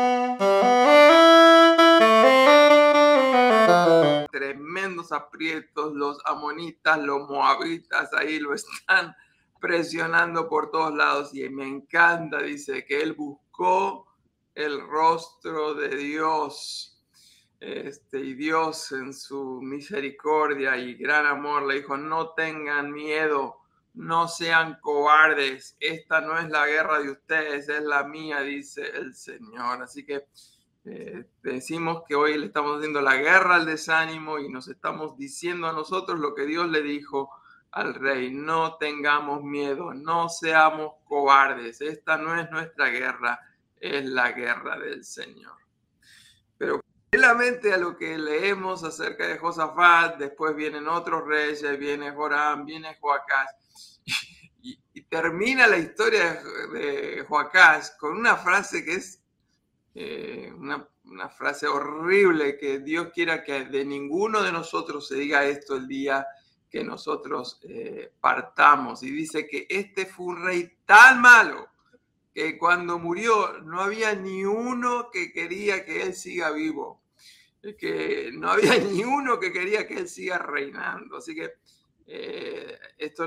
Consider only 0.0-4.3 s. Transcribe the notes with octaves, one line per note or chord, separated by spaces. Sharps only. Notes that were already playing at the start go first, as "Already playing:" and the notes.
Already playing: B3
G3
B3
D4
E4
E4
A3
C4
D4
D4
D4
C4
B3
A3
F3
E3
D3